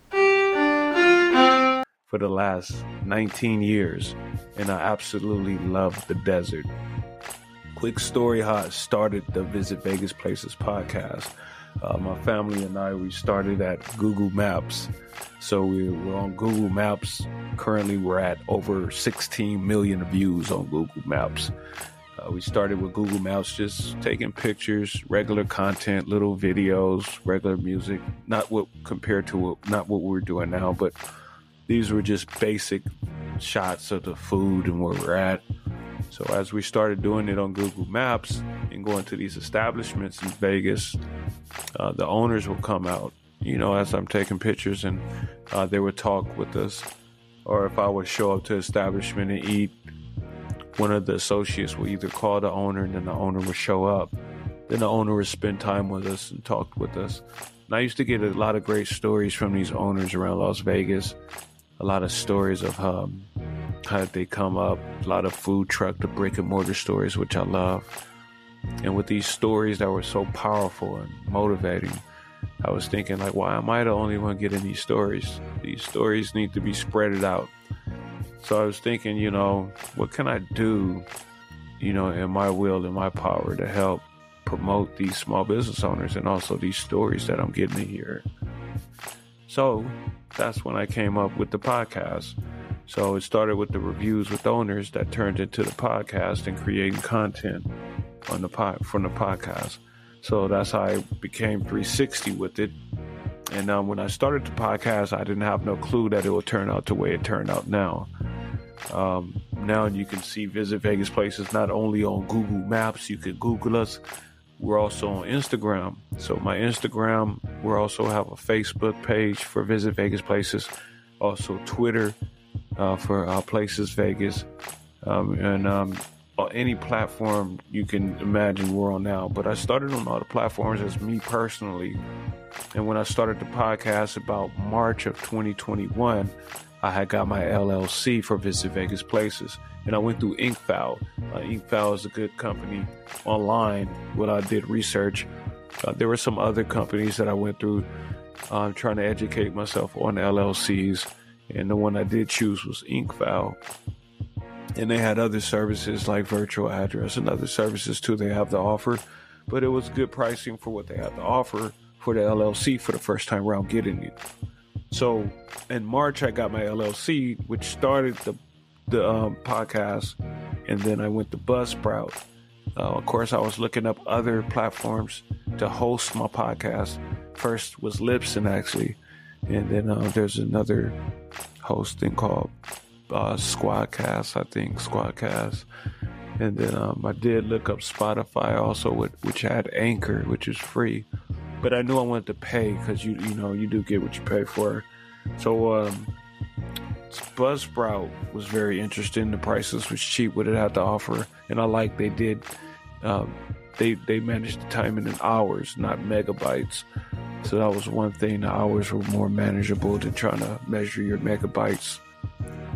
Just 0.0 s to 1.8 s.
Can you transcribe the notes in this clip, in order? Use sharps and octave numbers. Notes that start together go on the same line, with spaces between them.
G4
D4
F4
C4